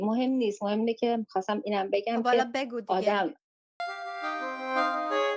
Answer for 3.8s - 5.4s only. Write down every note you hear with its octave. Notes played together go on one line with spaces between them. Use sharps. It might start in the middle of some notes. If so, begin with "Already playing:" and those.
Already playing: F5
G4
G4
D#4 G5
C4
C4
D#4 F5
D#4
G#4 C#5